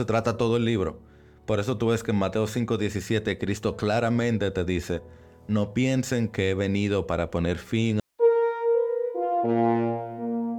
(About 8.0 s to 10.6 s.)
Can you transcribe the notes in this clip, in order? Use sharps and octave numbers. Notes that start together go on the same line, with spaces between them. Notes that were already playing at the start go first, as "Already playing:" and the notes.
A#4
B4
F4
A#2
A#3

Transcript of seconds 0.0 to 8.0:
se trata todo el libro. Por eso tú ves que en Mateo 5:17 Cristo claramente te dice, no piensen que he venido para poner fin